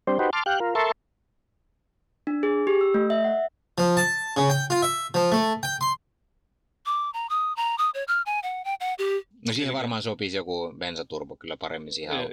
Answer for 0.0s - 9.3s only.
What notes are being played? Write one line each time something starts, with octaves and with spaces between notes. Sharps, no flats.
G3 C4 D4 C5
D#4 F#4 G4 B4 C5
A5 C6 D6 F6
G4 F5 G5 F#6
F4 A#4
A4 A#4 E5 A5 C6 C#6
D4
G#4
G4
E6
A3
E5
F#5
F3
A5
C#3
G5
F4
E5
F3
A3
G5
C6
D6
A#5
D#6
A#5
D#6
C#5
F6
G#5
F#5
G5
F#5
G4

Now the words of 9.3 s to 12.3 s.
No siihen varmaan sopisi joku bensaturbo kyllä paremmin siihen autoon.